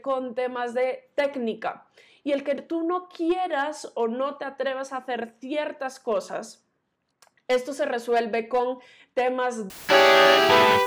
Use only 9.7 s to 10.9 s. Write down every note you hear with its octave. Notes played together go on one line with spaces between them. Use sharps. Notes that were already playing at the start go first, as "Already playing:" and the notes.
D4 E4 G4 G#4 C#5
G2 A3 B4